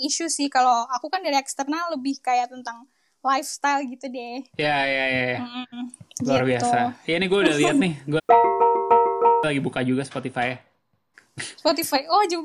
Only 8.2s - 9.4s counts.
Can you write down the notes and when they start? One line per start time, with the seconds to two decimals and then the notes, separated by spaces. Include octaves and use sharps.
8.29 A#4 F5 A#5
8.44 G4
8.60 A#4 F5 A#5
8.75 G4
8.91 A#4 F5 A#5
9.06 G4
9.21 A#4 F5 A#5